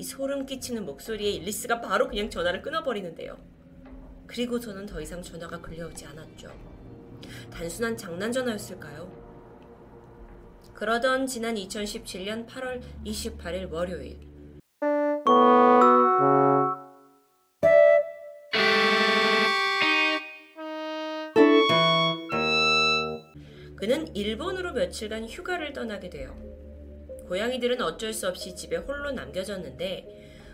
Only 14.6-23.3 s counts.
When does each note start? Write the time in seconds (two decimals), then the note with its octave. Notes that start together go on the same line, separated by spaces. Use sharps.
14.82 D4
15.27 A2 B3 C#6
15.82 F#4 E6
16.20 C#3
17.63 D5 E5
18.55 G#3 A3 G4 C#6
19.82 D#4
20.58 D#4
21.36 D4 E4 A4 C#6
21.69 E3
22.32 D#2 E6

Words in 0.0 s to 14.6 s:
이 소름 끼치는 목소리에 일리스가 바로 그냥 전화를 끊어버리는데요. 그리고 저는 더 이상 전화가 걸려오지 않았죠. 단순한 장난 전화였을까요? 그러던 지난 2017년 8월 28일 월요일,